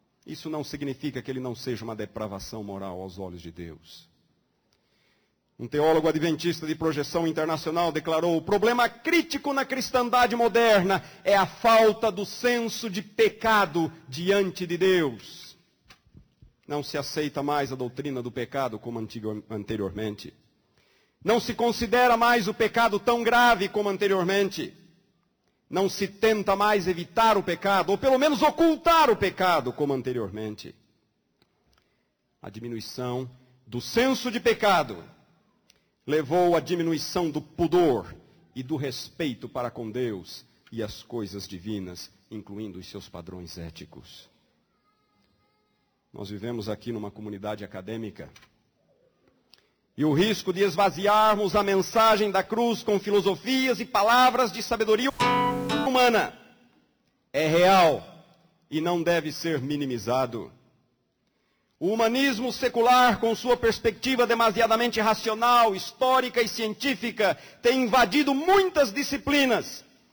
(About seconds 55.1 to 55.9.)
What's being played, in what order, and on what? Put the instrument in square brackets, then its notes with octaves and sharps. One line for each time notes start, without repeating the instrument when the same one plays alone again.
[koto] C#3 F#3 B3 [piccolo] B5
[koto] A3 D4